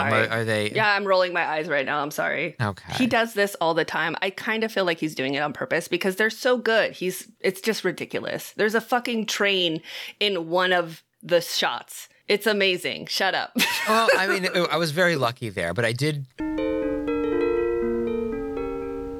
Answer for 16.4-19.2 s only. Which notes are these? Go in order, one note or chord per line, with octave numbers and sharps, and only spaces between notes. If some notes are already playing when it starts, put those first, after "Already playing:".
Already playing: D#4
A4 C5
D4
D4 A#4
A4
F4
A#4
F4
A#3
A4
C#4
G4 A#4
C#4